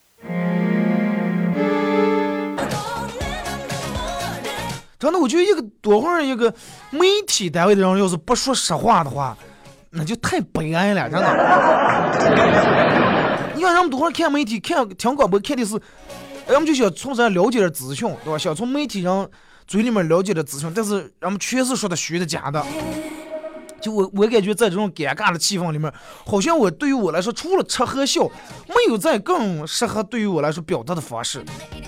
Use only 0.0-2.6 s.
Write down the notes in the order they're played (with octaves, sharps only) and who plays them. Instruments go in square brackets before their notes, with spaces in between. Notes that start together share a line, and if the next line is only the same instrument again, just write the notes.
[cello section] F3 F#3 G#3 A#3
G3 D4 G#4 A4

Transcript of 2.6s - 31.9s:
真的，我觉得一个多会儿一个媒体单位的人要是不说实话的话，那就太悲哀了，真的。你看，人们多会儿看媒体、看听广播，看的是。人们就想从这了解点资讯，对吧？想从媒体上嘴里面了解点资讯，但是人们全是说的虚的假的。就我我感觉在这种尴尬的气氛里面，好像我对于我来说，除了吃和笑，没有再更适合对于我来说表达的方式。